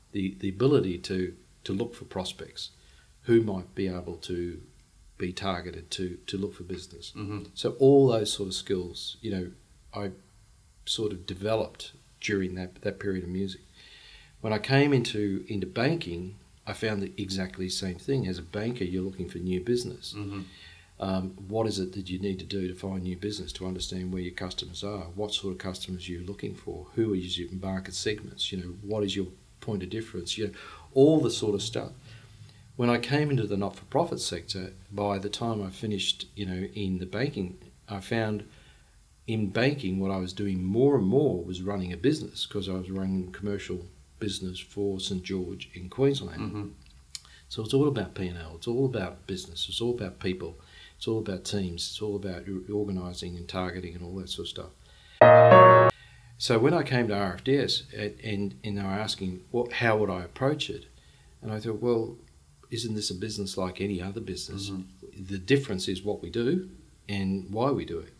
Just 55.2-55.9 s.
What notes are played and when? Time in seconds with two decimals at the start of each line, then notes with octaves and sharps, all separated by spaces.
55.21 A#2 D#5
55.51 F#3 C#5